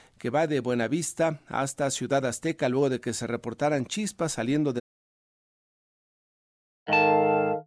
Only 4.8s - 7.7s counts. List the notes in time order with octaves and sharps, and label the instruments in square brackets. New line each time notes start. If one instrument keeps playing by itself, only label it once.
[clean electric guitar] G#2 A5 [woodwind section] D#3 [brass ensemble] A4 F5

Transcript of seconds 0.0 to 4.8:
que va de Buenavista hasta Ciudad Azteca luego de que se reportaran chispas saliendo de